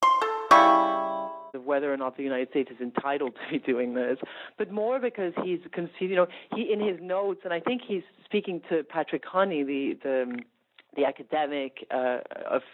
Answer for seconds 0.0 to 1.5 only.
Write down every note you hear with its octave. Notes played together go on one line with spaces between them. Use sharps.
C6
A4
C#3 G3 E4 C#6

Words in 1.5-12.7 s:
of whether or not the United States is entitled to be doing this, but more because he's, you know, he in his notes, and I think he's speaking to Patrick Honey, the the the academic uh, of